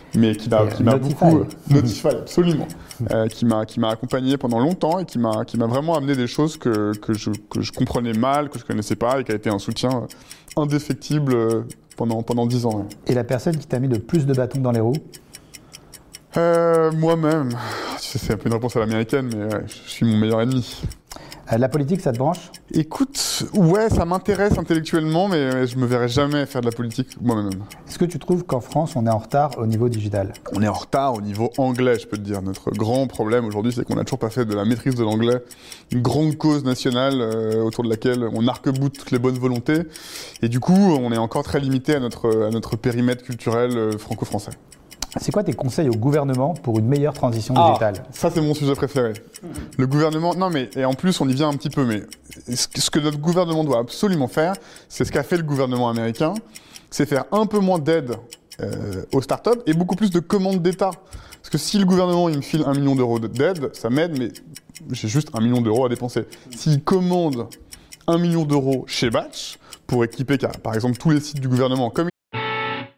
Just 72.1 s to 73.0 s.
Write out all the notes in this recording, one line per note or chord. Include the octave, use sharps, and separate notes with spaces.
B2 C#4 A4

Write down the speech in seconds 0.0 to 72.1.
mais qui m'a, qui m'a beaucoup Notify, absolument, qui m'a, qui m'a accompagné pendant longtemps et qui m'a, qui m'a vraiment amené des choses que, que je, que je comprenais mal, que je connaissais pas et qui a été un soutien indéfectible pendant, pendant dix ans. Et la personne qui t'a mis le plus de bâtons dans les roues? Euh, moi-même, c'est un peu une réponse à l'américaine, mais ouais, je suis mon meilleur ennemi. Euh, La politique, ça te branche? Écoute, ouais, ça m'intéresse intellectuellement, mais je me verrai jamais faire de la politique moi-même. Est-ce que tu trouves qu'en France, on est en retard au niveau digital? On est en retard au niveau anglais, je peux te dire. Notre grand problème aujourd'hui, c'est qu'on n'a toujours pas fait de la maîtrise de l'anglais une grande cause nationale euh, autour de laquelle on arc-boute toutes les bonnes volontés. Et du coup, on est encore très limité à notre, à notre périmètre culturel euh, franco-français. C'est quoi tes conseils au gouvernement pour une meilleure transition Ah, digitale ça c'est mon sujet préféré. Le gouvernement, non mais, et en plus on y vient un petit peu, mais ce que- ce que notre gouvernement doit absolument faire, c'est ce qu'a fait le gouvernement américain, c'est faire un peu moins d'aide euh, aux startups et beaucoup plus de commandes d'État. Parce que si le gouvernement il me file un million d'euros d'aide, ça m'aide, mais j'ai juste un million d'euros à dépenser. S'il commande un million d'euros chez Batch pour équiper, par exemple, tous les sites du gouvernement, comme